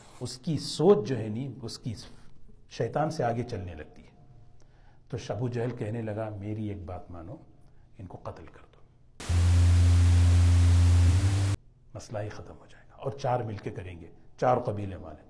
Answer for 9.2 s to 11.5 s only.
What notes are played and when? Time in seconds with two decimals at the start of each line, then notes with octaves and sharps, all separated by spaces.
9.29 F2
11.08 G2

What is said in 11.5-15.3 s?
مسئلہ ہی ختم ہو جائے گا اور چار مل کے کریں گے، چار قبیلے والے۔